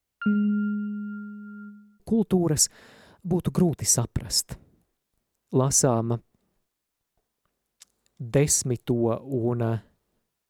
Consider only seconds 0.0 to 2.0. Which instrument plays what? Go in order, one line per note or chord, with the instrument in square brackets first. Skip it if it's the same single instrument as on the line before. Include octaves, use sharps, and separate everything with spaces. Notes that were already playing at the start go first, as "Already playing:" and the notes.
[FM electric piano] G#3 F6